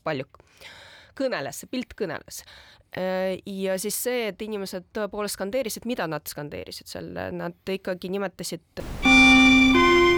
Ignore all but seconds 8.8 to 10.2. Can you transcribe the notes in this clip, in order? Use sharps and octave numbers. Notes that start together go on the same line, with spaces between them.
C4 D6
F4 C6